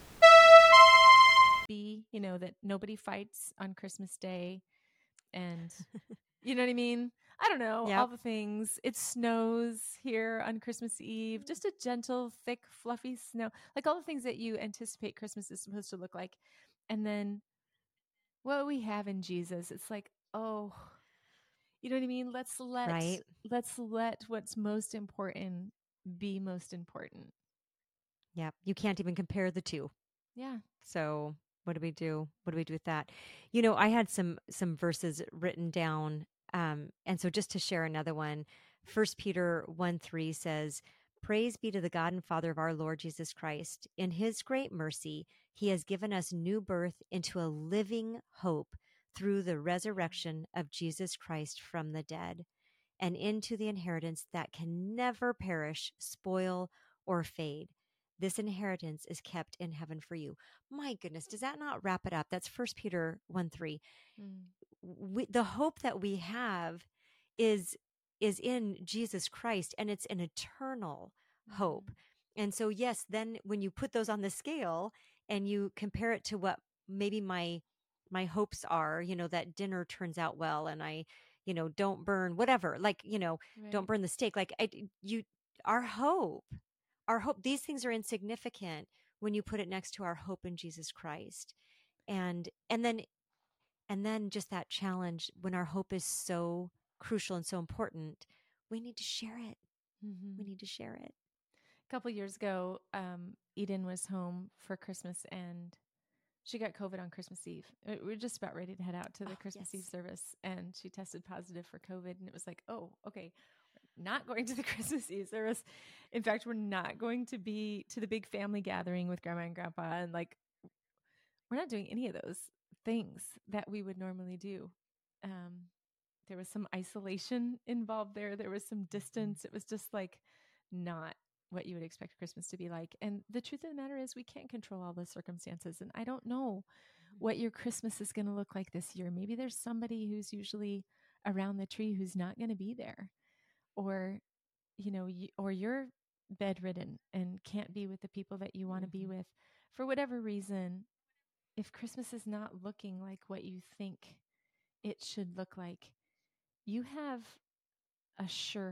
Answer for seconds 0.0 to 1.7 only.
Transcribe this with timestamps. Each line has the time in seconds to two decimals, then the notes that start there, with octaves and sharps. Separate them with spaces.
0.22 E5
0.72 C6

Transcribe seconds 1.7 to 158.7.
be, you know, that nobody fights on Christmas Day and You know what I mean? I don't know. Yep. All the things. It snows here on Christmas Eve. Just a gentle, thick, fluffy snow. Like all the things that you anticipate Christmas is supposed to look like. And then what we have in Jesus, it's like, oh, you know what I mean? Let's let right. let's let what's most important be most important. Yeah. You can't even compare the two. Yeah. So what do we do what do we do with that you know i had some some verses written down um and so just to share another one first peter 1 3 says praise be to the god and father of our lord jesus christ in his great mercy he has given us new birth into a living hope through the resurrection of jesus christ from the dead and into the inheritance that can never perish spoil or fade this inheritance is kept in heaven for you. My goodness, does that not wrap it up? That's First Peter 1 3. Mm. We, the hope that we have is is in Jesus Christ and it's an eternal hope. And so yes, then when you put those on the scale and you compare it to what maybe my my hopes are, you know, that dinner turns out well and I, you know, don't burn whatever, like, you know, right. don't burn the steak. Like I you our hope our hope these things are insignificant when you put it next to our hope in Jesus Christ. And and then and then just that challenge when our hope is so crucial and so important, we need to share it. Mm-hmm. We need to share it. A couple years ago, um, Eden was home for Christmas and she got COVID on Christmas Eve. We were just about ready to head out to the oh, Christmas yes. Eve service, and she tested positive for COVID. And it was like, oh, okay, not going to the Christmas Eve service. In fact, we're not going to be to the big family gathering with grandma and grandpa. And like, we're not doing any of those things that we would normally do. Um, there was some isolation involved there, there was some distance. It was just like not what you would expect Christmas to be like. And the truth of the matter is, we can't control all the circumstances. And I don't know what mm-hmm. your Christmas is going to look like this year. Maybe there's somebody who's usually around the tree who's not going to be there or you know or you're bedridden and can't be with the people that you want to mm-hmm. be with for whatever reason if christmas is not looking like what you think it should look like you have a sure